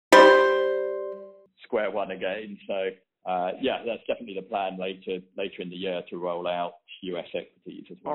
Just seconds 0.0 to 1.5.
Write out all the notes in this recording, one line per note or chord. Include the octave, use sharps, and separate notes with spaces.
G3 C5